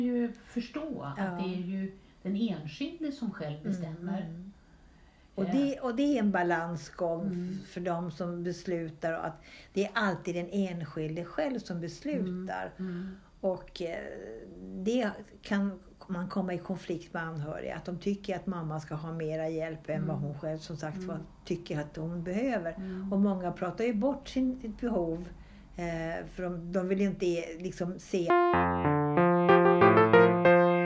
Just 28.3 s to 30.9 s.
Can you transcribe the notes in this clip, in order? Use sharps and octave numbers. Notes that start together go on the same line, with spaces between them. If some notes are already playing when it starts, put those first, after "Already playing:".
Already playing: F4
F2
D3
F3
F3 G4
G4
A2 G4
A4
F3 A#4
F3 C5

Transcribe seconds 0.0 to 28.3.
ju förstå, Ja. att det är ju den enskilde som själv bestämmer. Mm. Och Eh, det, och det är en balansgång Mm. för de som beslutar. Att det är alltid den enskilde själv som beslutar. Mm. Och eh, det kan man komma i konflikt med anhöriga. Att de tycker att mamma ska ha mera hjälp än vad hon själv som sagt var tycker att hon behöver. Och många pratar ju bort sitt behov. Eh, för de, de vill inte liksom, se